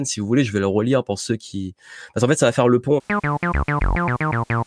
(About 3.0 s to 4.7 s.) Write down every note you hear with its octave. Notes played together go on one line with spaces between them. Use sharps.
G#3
D3
F3
C#2
D3
F#1
F3
B2
D#3
A#2
A#2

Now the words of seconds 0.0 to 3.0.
Si vous voulez, je vais le relire pour ceux qui. Parce qu'en fait, ça va faire le pont.